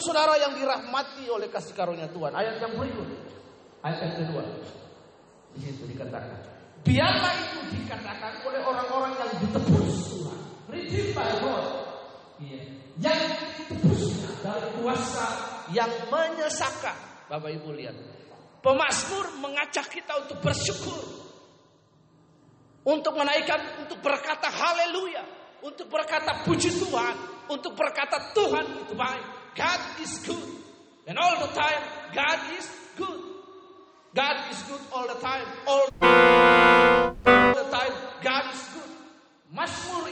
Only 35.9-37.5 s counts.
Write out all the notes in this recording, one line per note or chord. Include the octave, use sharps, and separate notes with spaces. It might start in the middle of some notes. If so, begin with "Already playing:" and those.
F3 A#3 B3 F4 B4
D2 G2 B3